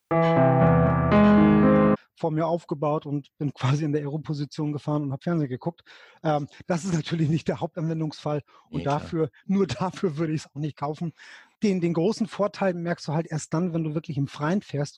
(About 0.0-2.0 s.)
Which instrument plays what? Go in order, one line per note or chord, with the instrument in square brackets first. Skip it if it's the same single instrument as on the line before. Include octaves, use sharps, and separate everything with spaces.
[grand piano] E3
C3
E2
E2
G#3
D#3
C4